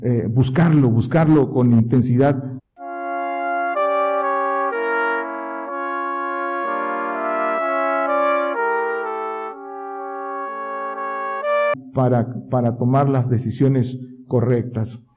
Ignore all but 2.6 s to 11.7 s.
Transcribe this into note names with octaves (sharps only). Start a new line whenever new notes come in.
C#4 F4 F5
C#4 G4 D5
C#5
A#3 C#4 E4 A#4
C#4 F4 C#5
G3 A#3 D4 F4
E5
C#4 F4
D5
A3 E4 G4 A#4
A4
C#4 G4
C#5
A3 C#4 G4
C#5
A#3 D5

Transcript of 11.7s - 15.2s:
para, para tomar las decisiones correctas.